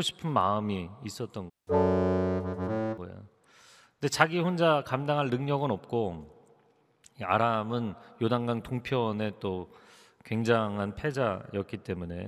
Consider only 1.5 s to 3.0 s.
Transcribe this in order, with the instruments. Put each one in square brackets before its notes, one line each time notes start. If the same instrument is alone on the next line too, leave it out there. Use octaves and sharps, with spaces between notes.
[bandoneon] F#2 [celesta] A4 D5 A5
[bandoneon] F#2
F#2
A2